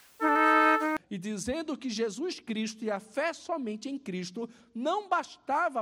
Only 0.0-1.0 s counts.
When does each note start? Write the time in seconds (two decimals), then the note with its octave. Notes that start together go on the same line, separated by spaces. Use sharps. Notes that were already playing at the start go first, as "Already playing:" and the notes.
0.21 D#4 A4
0.28 D4
0.36 D#4
0.80 D#4